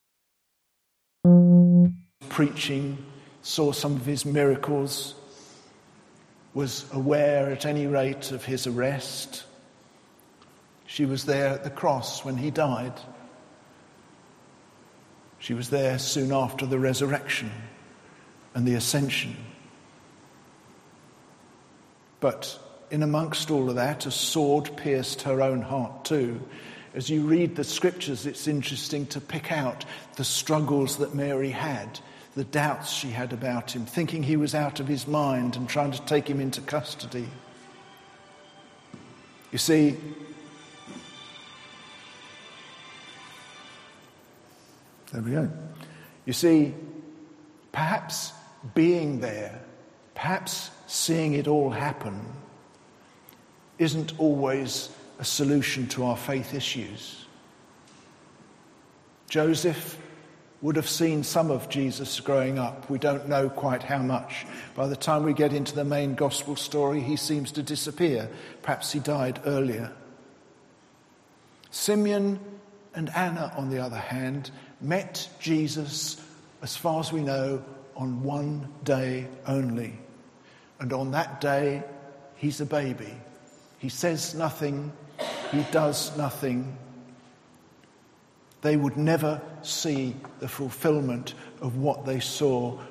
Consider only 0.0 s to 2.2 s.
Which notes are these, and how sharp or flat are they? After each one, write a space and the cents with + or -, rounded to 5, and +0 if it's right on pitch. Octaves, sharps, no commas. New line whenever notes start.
F3 +10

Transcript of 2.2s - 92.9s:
preaching, saw some of his miracles, was aware at any rate of his arrest. She was there at the cross when he died. She was there soon after the resurrection and the ascension. But in amongst all of that, a sword pierced her own heart too. As you read the scriptures, it's interesting to pick out the struggles that Mary had, the doubts she had about him, thinking he was out of his mind and trying to take him into custody. You see, There we go. You see, perhaps being there, perhaps seeing it all happen, isn't always a solution to our faith issues. Joseph would have seen some of Jesus growing up. We don't know quite how much. By the time we get into the main gospel story, he seems to disappear. Perhaps he died earlier. Simeon and Anna, on the other hand, met Jesus, as far as we know, on one day only. And on that day, he's a baby. He says nothing, he does nothing. They would never see the fulfillment of what they saw,